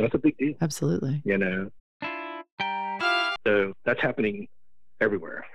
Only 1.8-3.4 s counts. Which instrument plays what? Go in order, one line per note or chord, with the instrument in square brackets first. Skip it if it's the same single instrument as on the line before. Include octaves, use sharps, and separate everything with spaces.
[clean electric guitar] D4 E4 F4
[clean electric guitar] G3 G5 [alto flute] A#5
[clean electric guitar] E4 [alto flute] F4 [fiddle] G4 F5 [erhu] F6